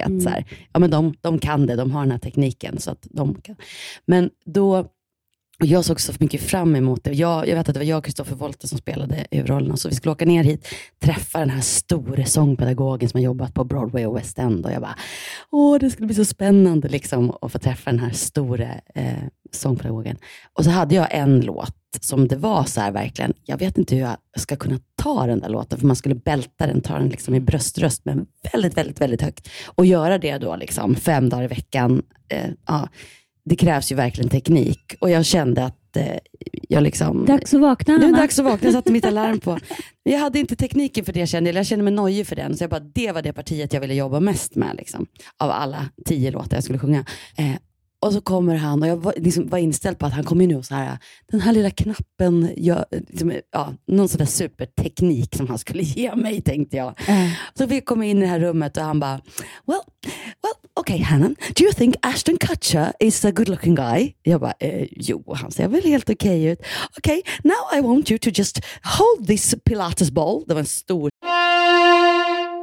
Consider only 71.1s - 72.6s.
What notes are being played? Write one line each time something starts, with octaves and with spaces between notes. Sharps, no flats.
F4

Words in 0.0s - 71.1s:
Att, Mm. så här, ja, men de, de kan det, de har den här tekniken. Så att de kan. Men då, och jag såg så mycket fram emot det. Jag, jag vet att det var jag och Kristoffer Wolter som spelade huvudrollerna, så vi skulle åka ner hit, träffa den här store sångpedagogen som har jobbat på Broadway och West End. Och jag bara, åh, det skulle bli så spännande liksom, att få träffa den här store eh, sångpedagogen. Och så hade jag en låt som det var så här verkligen, jag vet inte hur jag ska kunna ta den där låten, för man skulle bälta den, ta den liksom i bröströst, men väldigt, väldigt, väldigt högt. Och göra det då liksom fem dagar i veckan, eh, ja, det krävs ju verkligen teknik. Och jag kände att eh, jag liksom... Dags att vakna, Nu är det Anna. dags att vakna, jag satte mitt alarm på. Jag hade inte tekniken för det kände jag, jag kände mig nojig för den. Så jag bara, det var det partiet jag ville jobba mest med, liksom, av alla tio låtar jag skulle sjunga. Eh, och så kommer han och jag var, liksom, var inställd på att han kommer nu och så här, den här lilla knappen, jag, liksom, ja, någon sån där superteknik som han skulle ge mig tänkte jag. Eh, Så vi kom in i det här rummet och han bara, well, well, okay Hannah, do you think Ashton Kutcher is a good looking guy? Jag bara, eh, jo, han ser väl helt okej ut. Okay, now I want you to just hold this pilates ball, det var en stor